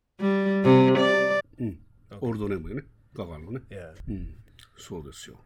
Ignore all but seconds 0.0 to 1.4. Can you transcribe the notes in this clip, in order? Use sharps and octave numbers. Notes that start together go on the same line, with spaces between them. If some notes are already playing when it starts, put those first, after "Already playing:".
G3
C3
D5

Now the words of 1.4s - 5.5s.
う。うん。オールドネームよね。香川のね。Yeah. そうですよ。